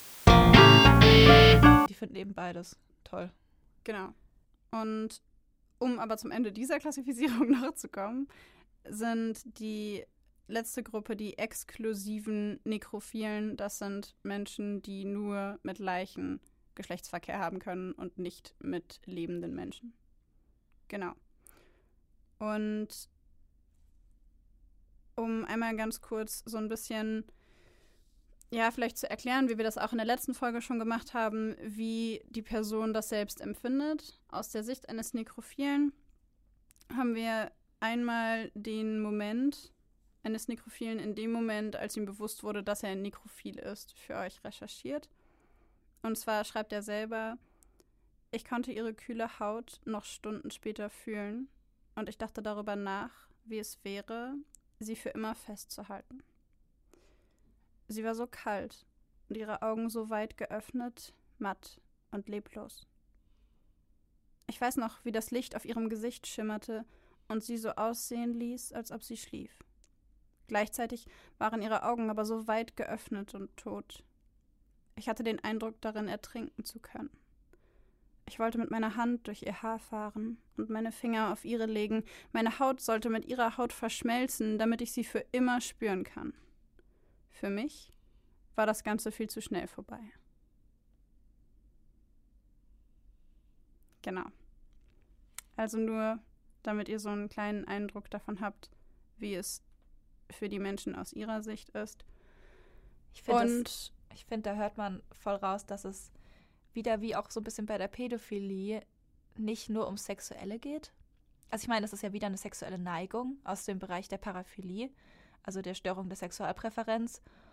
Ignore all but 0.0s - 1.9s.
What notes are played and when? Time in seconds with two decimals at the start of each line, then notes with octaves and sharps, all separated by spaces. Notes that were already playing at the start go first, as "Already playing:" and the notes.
0.27 E1 A#1 F3 A#3
0.54 A2 C#3 E3 A3 C4 C#4 G4 A#5
0.85 A#1 C#4
1.02 D#3 A4
1.26 D5 F5
1.63 D4 C#5 F#5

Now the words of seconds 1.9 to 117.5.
Die finden eben beides toll. Genau. Und um aber zum Ende dieser Klassifizierung noch zu kommen, sind die letzte Gruppe die exklusiven Nekrophilen. Das sind Menschen, die nur mit Leichen Geschlechtsverkehr haben können und nicht mit lebenden Menschen. Genau. Und um einmal ganz kurz so ein bisschen, ja, vielleicht zu erklären, wie wir das auch in der letzten Folge schon gemacht haben, wie die Person das selbst empfindet. Aus der Sicht eines Nekrophilen haben wir einmal den Moment eines Nekrophilen in dem Moment, als ihm bewusst wurde, dass er ein Nekrophil ist, für euch recherchiert. Und zwar schreibt er selber, ich konnte ihre kühle Haut noch Stunden später fühlen und ich dachte darüber nach, wie es wäre, sie für immer festzuhalten. Sie war so kalt und ihre Augen so weit geöffnet, matt und leblos. Ich weiß noch, wie das Licht auf ihrem Gesicht schimmerte und sie so aussehen ließ, als ob sie schlief. Gleichzeitig waren ihre Augen aber so weit geöffnet und tot. Ich hatte den Eindruck, darin ertrinken zu können. Ich wollte mit meiner Hand durch ihr Haar fahren und meine Finger auf ihre legen. Meine Haut sollte mit ihrer Haut verschmelzen, damit ich sie für immer spüren kann. für mich war das Ganze viel zu schnell vorbei. Genau. Also nur, damit ihr so einen kleinen Eindruck davon habt, wie es für die Menschen aus ihrer Sicht ist. Ich finde, find, da hört man voll raus, dass es wieder wie auch so ein bisschen bei der Pädophilie nicht nur um Sexuelle geht. Also ich meine, das ist ja wieder eine sexuelle Neigung aus dem Bereich der Paraphilie, also der Störung der Sexualpräferenz.